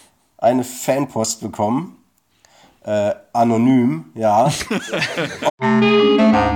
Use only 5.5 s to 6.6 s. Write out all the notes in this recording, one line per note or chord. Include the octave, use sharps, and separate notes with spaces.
C3 A3 A5
G#4
G#3 C#4 D4
A3 C5 E5
D2 G#2 A5 D6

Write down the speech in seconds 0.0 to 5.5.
eine Fanpost bekommen. Äh, anonym, ja.